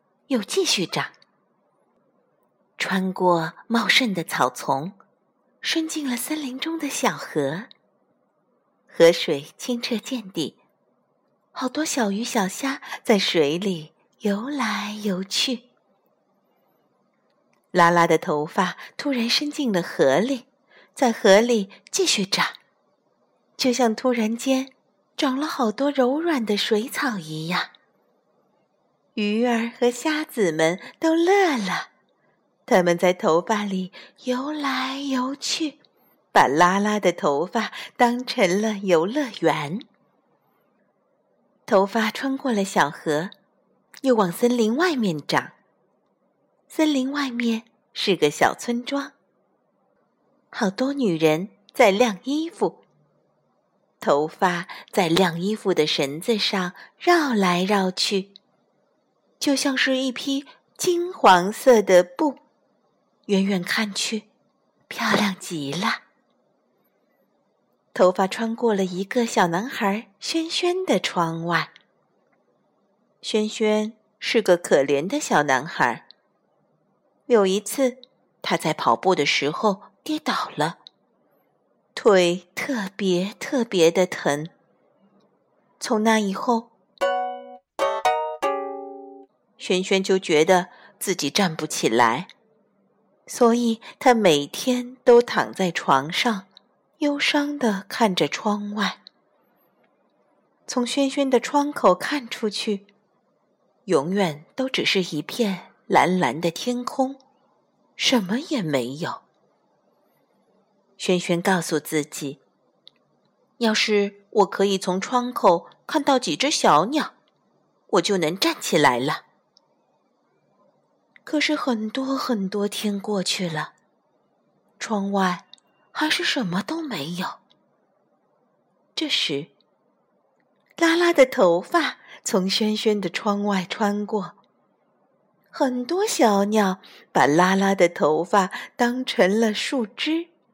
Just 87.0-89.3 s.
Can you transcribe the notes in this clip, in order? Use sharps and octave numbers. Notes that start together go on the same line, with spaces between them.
B3 C#5 F#5
A3 G4 C#5 D#5
A#4 D#5 F#5 A#5
C#4 G4 G#4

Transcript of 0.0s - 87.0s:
又继续长，穿过茂盛的草丛，伸进了森林中的小河。河水清澈见底，好多小鱼小虾在水里游来游去。拉拉的头发突然伸进了河里，在河里继续长，就像突然间长了好多柔软的水草一样。鱼儿和虾子们都乐了，它们在头发里游来游去，把拉拉的头发当成了游乐园。头发穿过了小河，又往森林外面长。森林外面是个小村庄，好多女人在晾衣服，头发在晾衣服的绳子上绕来绕去，就像是一匹金黄色的布，远远看去，漂亮极了。头发穿过了一个小男孩轩轩的窗外，轩轩是个可怜的小男孩。有一次，他在跑步的时候跌倒了，腿特别特别的疼。从那以后，